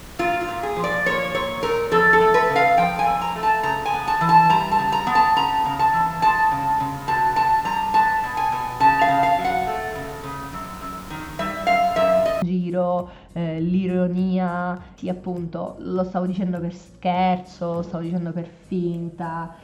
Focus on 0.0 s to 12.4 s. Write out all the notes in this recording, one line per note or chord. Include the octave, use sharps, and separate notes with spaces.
A#2 F4
F4
A#2
G#4
F3
D5
A#3 C#5
A#2 C#5
A#2 A#4
F2 A4
A4
A3
B4
C#3
F5
F3 G5
G#5
F2
A#5
A3
A5
C#3 A#5
G#5
B3
A5
E3
A5
G3 A#5
A5
C#3
A#5
B3
A5
C#3 A#5
C#3
A5
E3
G#3 A5
C#3
C#3
B2 A5
B2 A5
G3 A#5
B3 A5
B2
G#5
B2
C#3 A5
F5
C#3
F5
F#3
F#5
A3
C#3
C#3
F#2
F#2
D#3
G3 E5
F#2 F5
F#2 E5
D#5